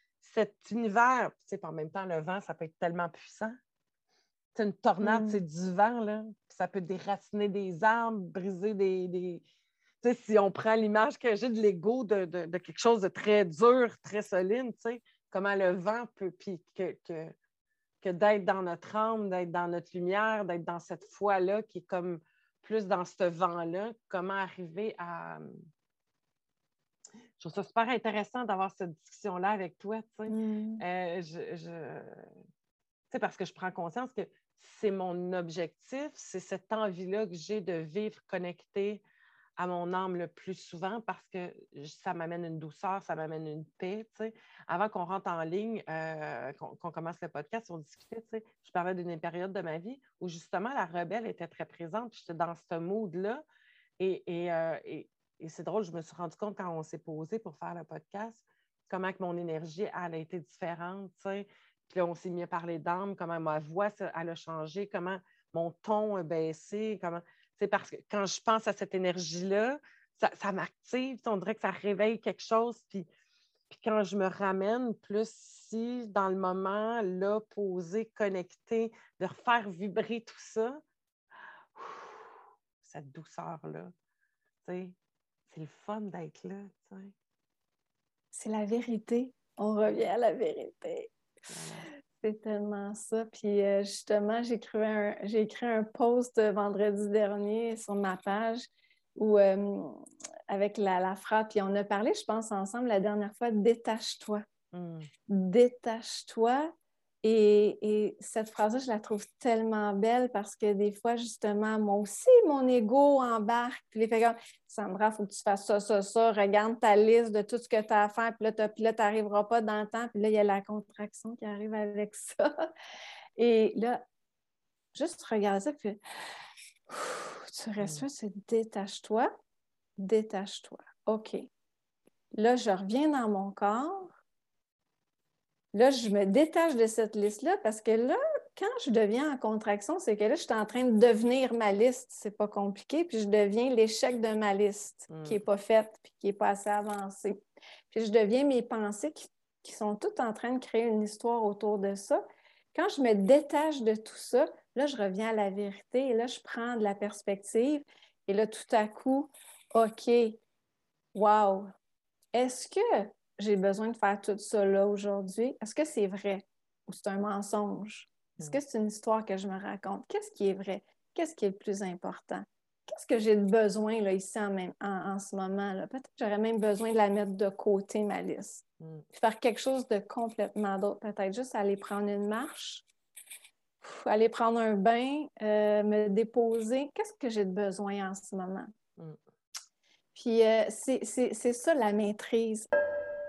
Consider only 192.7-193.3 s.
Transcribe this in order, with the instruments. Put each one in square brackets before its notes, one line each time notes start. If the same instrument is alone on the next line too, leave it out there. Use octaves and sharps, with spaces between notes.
[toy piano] D5